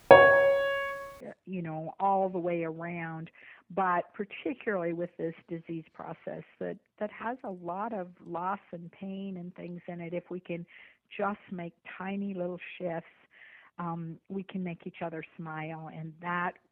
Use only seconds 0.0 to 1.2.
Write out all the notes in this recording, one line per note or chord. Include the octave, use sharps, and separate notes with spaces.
C#5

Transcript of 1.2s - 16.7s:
you know, all the way around, but particularly with this disease process that, that has a lot of loss and pain and things in it, if we can just make tiny little shifts, um, we can make each other smile, and that